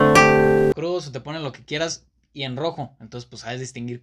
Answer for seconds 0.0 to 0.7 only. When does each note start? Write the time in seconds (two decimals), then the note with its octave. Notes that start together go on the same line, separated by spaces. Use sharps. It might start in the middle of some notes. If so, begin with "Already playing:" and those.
Already playing: D3 A3 C4
0.15 G4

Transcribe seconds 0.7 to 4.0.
cruz o te pone lo que quieras y en rojo. Entonces pues sabes distinguir